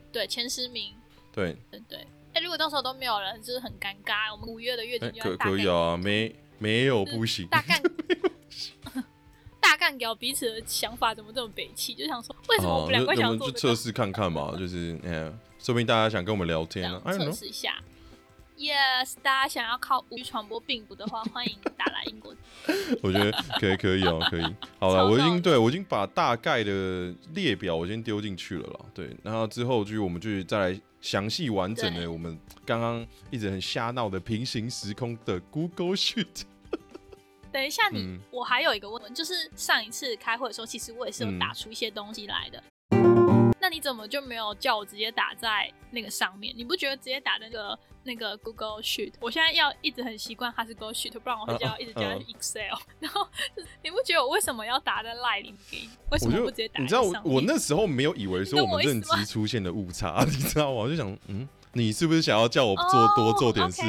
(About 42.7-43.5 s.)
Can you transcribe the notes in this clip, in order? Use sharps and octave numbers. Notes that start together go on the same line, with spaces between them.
A#2 G3 G4
F4
F4
A#2 G3 D4